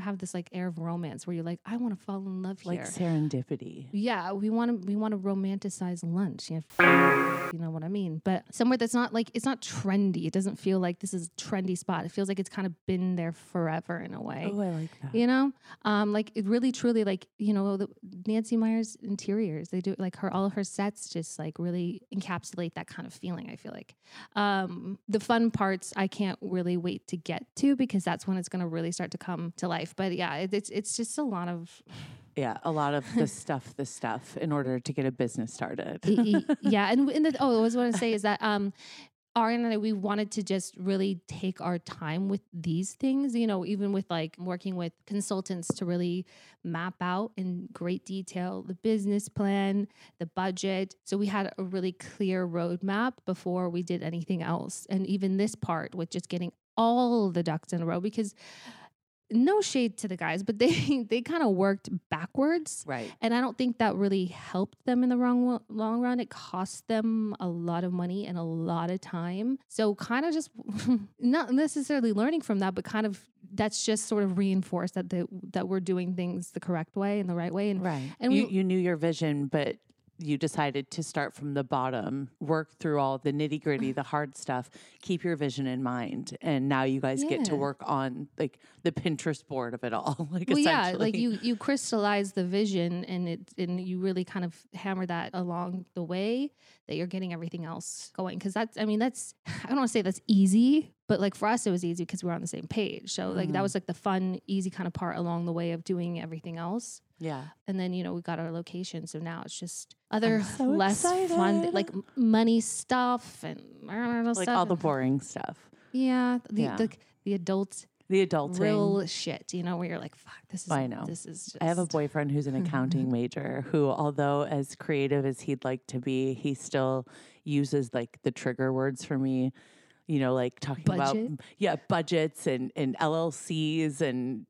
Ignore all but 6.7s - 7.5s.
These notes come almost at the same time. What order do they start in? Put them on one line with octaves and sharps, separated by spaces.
F3 C#4 C#3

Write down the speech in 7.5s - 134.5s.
you know what I mean. But somewhere that's not like it's not trendy. It doesn't feel like this is a trendy spot. It feels like it's kind of been there forever in a way Oh, I like that. you know um like it really truly like you know the nancy meyers interiors they do like her all of her sets just like really encapsulate that kind of feeling i feel like. Um the fun parts i can't really wait to get to because that's when it's going to really start to come to life. But yeah it, it's it's just a lot of Yeah, a lot of the stuff, the stuff in order to get a business started. Yeah and, and the, oh i was want to say is that um Ariana and I, we wanted to just really take our time with these things, you know, even with like working with consultants to really map out in great detail the business plan, the budget. So we had a really clear roadmap before we did anything else. And even this part with just getting all the ducks in a row because no shade to the guys, but they they kind of worked backwards. Right. And I don't think that really helped them in the wrong long run. It cost them a lot of money and a lot of time. So kind of just not necessarily learning from that, but kind of that's just sort of reinforced that the, that we're doing things the correct way and the right way. And Right. And you, we- you knew your vision, but you decided to start from the bottom, work through all the nitty gritty, the hard stuff, keep your vision in mind. And now you guys get to work on like the Pinterest board of it all. like well, yeah, like you you crystallize the vision and it and you really kind of hammer that along the way that you're getting everything else going. Because that's I mean that's I don't want to say that's easy, but like for us it was easy because we were on the same page. So like Mm-hmm. that was like the fun, easy kind of part along the way of doing everything else. Yeah. And then you know we got our location, so now it's just other so less fun like money stuff and Like stuff. all the boring stuff. yeah the Yeah. the, the adult The adulting. real shit. You know where you're like fuck this is I know. this is just I have a boyfriend who's an accounting major who, although as creative as he'd like to be, he still uses like the trigger words for me. You know, like talking Budget? about yeah budgets and and LLCs and